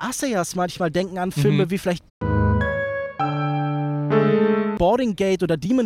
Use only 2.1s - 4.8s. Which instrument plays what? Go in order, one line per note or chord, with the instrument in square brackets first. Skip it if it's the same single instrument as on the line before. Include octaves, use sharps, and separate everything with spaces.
[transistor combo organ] D#2 G#2 B4
[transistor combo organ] C#5 [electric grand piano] G#6
[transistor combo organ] D3 [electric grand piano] G5 E6
[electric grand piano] G#3 A3 A4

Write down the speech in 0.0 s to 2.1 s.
Assayas manchmal denken, an Filme mhm. wie vielleicht